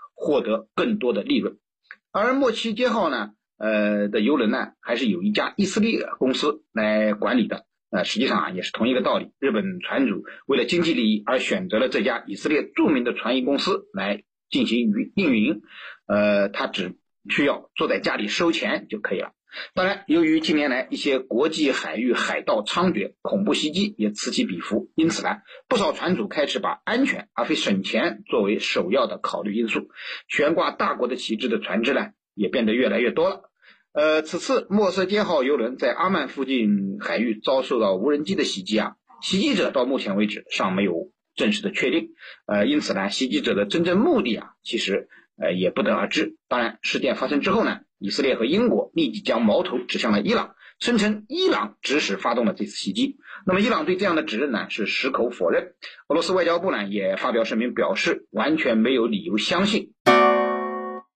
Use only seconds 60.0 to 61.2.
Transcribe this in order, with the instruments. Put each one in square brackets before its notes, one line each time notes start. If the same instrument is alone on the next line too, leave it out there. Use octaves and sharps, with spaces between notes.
[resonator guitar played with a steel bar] A3 B3 F#4 C5 D5